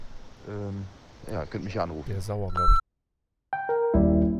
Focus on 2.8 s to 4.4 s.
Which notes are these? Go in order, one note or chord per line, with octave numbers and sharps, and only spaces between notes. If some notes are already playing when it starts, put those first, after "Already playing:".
G5
A#4
D#1 E4 D5